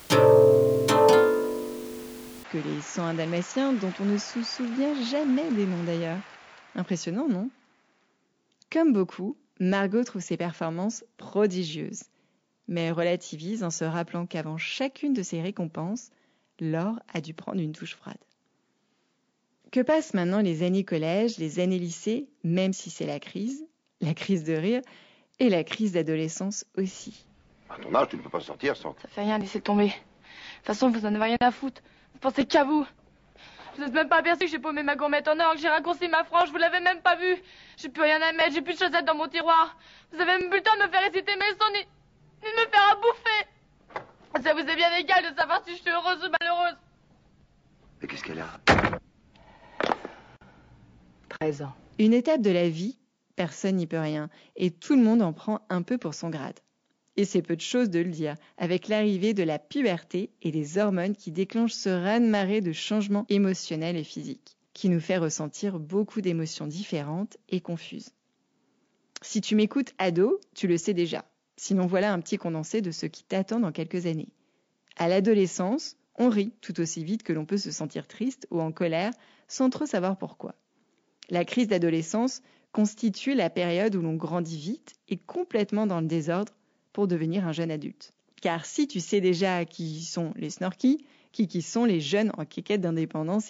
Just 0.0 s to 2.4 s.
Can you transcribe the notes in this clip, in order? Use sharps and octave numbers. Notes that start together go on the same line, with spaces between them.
A2 C3 C4 D4 D#4
A3 C4 D4 D#4
B3 F4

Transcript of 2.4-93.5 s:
que les 101 dalmatiens dont on ne se souvient jamais des noms d'ailleurs. Impressionnant, non? Comme beaucoup, Margot trouve ses performances prodigieuses mais relativise en se rappelant qu'avant chacune de ces récompenses, Laure a dû prendre une touche froide. Que passent maintenant les années collège, les années lycée, même si c'est la crise, la crise de rire et la crise d'adolescence aussi? À ton âge, tu ne peux pas sortir sans... Ça fait rien, laissez tomber. De toute façon, vous en avez rien à foutre. Vous pensez qu'à vous. Vous n'êtes même pas aperçu que j'ai paumé ma gourmette en or, que j'ai raccourci ma frange, vous l'avez même pas vu. J'ai plus rien à mettre, j'ai plus de chaussettes dans mon tiroir. Vous avez même plus le temps de me faire réciter mes sons ni de me faire à bouffer. Ça vous est bien égal de savoir si je suis heureuse ou malheureuse. Mais qu'est-ce qu'elle a 13 ans. Une étape de la vie, personne n'y peut rien, et tout le monde en prend un peu pour son grade. Et c'est peu de choses de le dire, avec l'arrivée de la puberté et des hormones qui déclenchent ce raz-de-marée de changements émotionnels et physiques, qui nous fait ressentir beaucoup d'émotions différentes et confuses. Si tu m'écoutes ado, tu le sais déjà. Sinon voilà un petit condensé de ce qui t'attend dans quelques années. À l'adolescence, on rit tout aussi vite que l'on peut se sentir triste ou en colère sans trop savoir pourquoi. La crise d'adolescence constitue la période où l'on grandit vite et complètement dans le désordre pour devenir un jeune adulte. Car si tu sais déjà qui sont les snorkies, qui qui sont les jeunes en quéquette d'indépendance